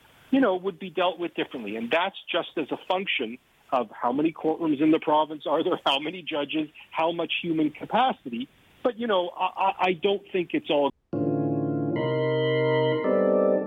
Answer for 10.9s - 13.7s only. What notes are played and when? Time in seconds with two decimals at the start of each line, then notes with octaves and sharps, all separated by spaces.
11.13 A2 D3 E3 C#4 F4
11.96 C3 D#4 A#4 B5 C6
13.04 G3 B3 C4 D#4 A4 D5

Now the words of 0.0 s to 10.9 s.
you know, would be dealt with differently. And that's just as a function of how many courtrooms in the province are there, how many judges, how much human capacity. But, you know, I, I don't think it's all